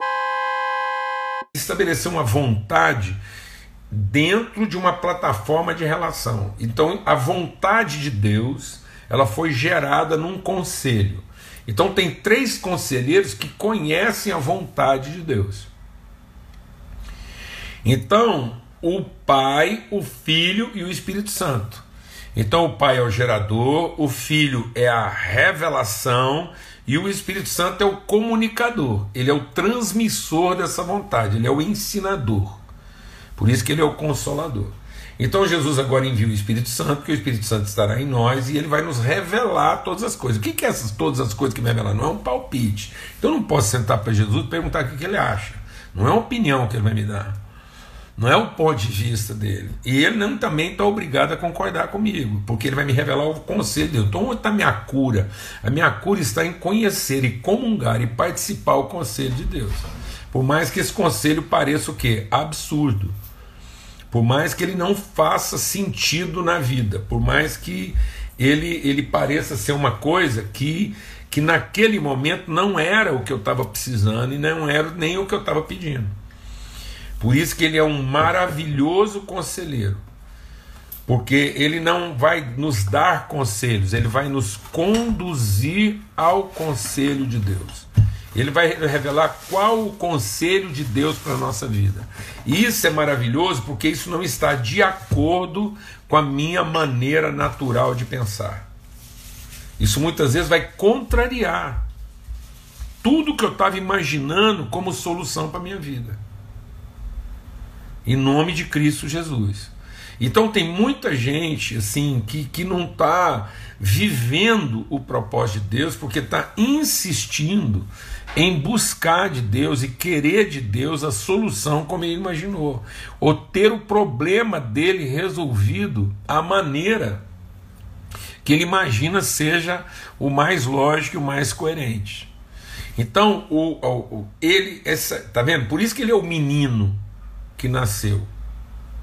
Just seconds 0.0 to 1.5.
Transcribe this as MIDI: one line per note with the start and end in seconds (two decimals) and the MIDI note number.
0.01 1.41 72
0.01 1.41 80
0.01 1.41 83
0.01 1.41 84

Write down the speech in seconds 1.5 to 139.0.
estabeleceu uma vontade dentro de uma plataforma de relação. Então, a vontade de Deus, ela foi gerada num conselho. Então, tem três conselheiros que conhecem a vontade de Deus. Então, o Pai, o Filho e o Espírito Santo. Então, o Pai é o gerador, o Filho é a revelação e o Espírito Santo é o comunicador. Ele é o transmissor dessa vontade, ele é o ensinador. Por isso que ele é o consolador. Então Jesus agora envia o Espírito Santo, porque o Espírito Santo estará em nós e ele vai nos revelar todas as coisas. O que, que é essas todas as coisas que me revelam? Não é um palpite. Então eu não posso sentar para Jesus e perguntar o que, que ele acha. Não é uma opinião que ele vai me dar. Não é o ponto de vista dele. E ele não também está obrigado a concordar comigo, porque ele vai me revelar o conselho de Deus. Então, onde está a minha cura? A minha cura está em conhecer e comungar e participar do conselho de Deus. Por mais que esse conselho pareça o quê? Absurdo. Por mais que ele não faça sentido na vida, por mais que ele, ele pareça ser uma coisa que, que naquele momento não era o que eu estava precisando e não era nem o que eu estava pedindo. Por isso que ele é um maravilhoso conselheiro. Porque ele não vai nos dar conselhos, ele vai nos conduzir ao conselho de Deus. Ele vai revelar qual o conselho de Deus para a nossa vida. E isso é maravilhoso porque isso não está de acordo com a minha maneira natural de pensar. Isso muitas vezes vai contrariar tudo que eu estava imaginando como solução para a minha vida. Em nome de Cristo Jesus. Então tem muita gente assim que, que não está vivendo o propósito de Deus porque está insistindo em buscar de Deus e querer de Deus a solução como ele imaginou, ou ter o problema dele resolvido à maneira que ele imagina seja o mais lógico e o mais coerente. Então, o, o, ele, essa, tá vendo? Por isso que ele é o menino que nasceu.